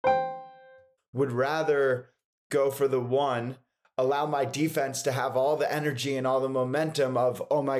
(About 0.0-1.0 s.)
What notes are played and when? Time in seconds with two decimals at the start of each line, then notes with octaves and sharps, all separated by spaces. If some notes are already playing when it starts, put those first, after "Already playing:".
0.04 C5 G5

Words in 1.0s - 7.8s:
would rather go for the one, allow my defense to have all the energy and all the momentum of, oh my